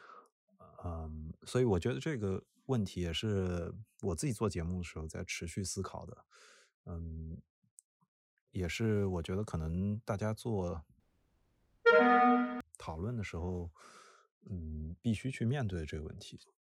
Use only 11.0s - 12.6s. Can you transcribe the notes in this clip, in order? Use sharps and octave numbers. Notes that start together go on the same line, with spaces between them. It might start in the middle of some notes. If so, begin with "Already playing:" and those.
A#4
G#3
B3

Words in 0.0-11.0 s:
嗯，所以我觉得这个问题也是我自己做节目的时候在持续思考的。嗯，也是我觉得可能大家做